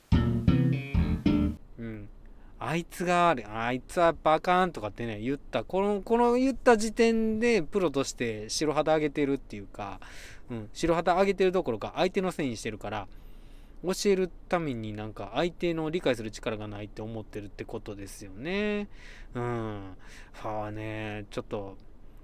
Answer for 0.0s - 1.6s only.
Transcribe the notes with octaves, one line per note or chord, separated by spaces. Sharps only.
D1 A#2
C3 E3 B3
C#3
E1 D2
D1 D#2 G#3 D4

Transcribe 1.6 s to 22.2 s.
うん。あいつがあれ、あいつはバカーンとかってね、言った。この、この言った時点でプロとして白旗上げてるっていうか、うん、白旗上げてるどころか相手のせいにしてるから、教えるためになんか相手の理解する力がないって思ってるってことですよね。うん。はね、ちょっと、